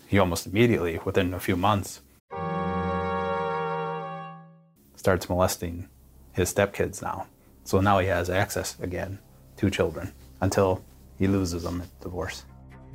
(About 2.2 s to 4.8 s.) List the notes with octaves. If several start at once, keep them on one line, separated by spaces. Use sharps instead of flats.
F2 E3 F#3 G4 A#4 C#5
E3